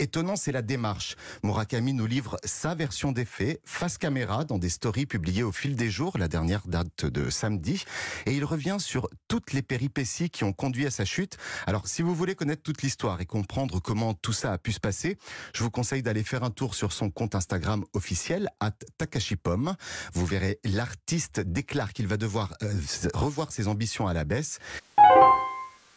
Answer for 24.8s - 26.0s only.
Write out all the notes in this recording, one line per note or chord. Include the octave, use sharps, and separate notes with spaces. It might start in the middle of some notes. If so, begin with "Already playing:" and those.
G#5
F#5
C5
G4
C6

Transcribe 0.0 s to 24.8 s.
étonnant, c'est la démarche. Murakami nous livre sa version des faits, face caméra, dans des stories publiées au fil des jours, la dernière date de samedi. Et il revient sur toutes les péripéties qui ont conduit à sa chute. Alors, si vous voulez connaître toute l'histoire et comprendre comment tout ça a pu se passer, je vous conseille d'aller faire un tour sur son compte Instagram officiel, at Takashipom. Vous verrez, l'artiste déclare qu'il va devoir euh, revoir ses ambitions à la baisse,